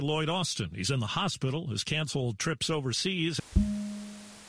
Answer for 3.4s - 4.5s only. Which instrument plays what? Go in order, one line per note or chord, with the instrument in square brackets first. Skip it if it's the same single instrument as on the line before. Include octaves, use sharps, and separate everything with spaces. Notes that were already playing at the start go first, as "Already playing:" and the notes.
[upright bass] G#3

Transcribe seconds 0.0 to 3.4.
Lloyd Austin. He's in the hospital, has canceled trips overseas,